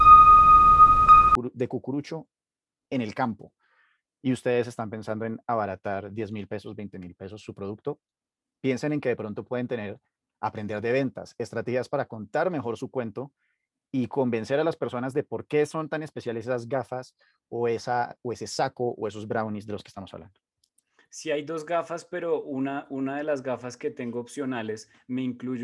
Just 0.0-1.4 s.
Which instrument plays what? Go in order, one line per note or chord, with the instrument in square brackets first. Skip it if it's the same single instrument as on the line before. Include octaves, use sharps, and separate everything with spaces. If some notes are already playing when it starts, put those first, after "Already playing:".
Already playing: [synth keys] D#6
D#6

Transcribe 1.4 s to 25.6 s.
de cucurucho en el campo. Y ustedes están pensando en abaratar 10 mil pesos, 20 mil pesos su producto. Piensen en que de pronto pueden tener, aprender de ventas, estrategias para contar mejor su cuento y convencer a las personas de por qué son tan especiales esas gafas o, esa, o ese saco o esos brownies de los que estamos hablando. Si hay dos gafas, pero una, una de las gafas que tengo opcionales me incluye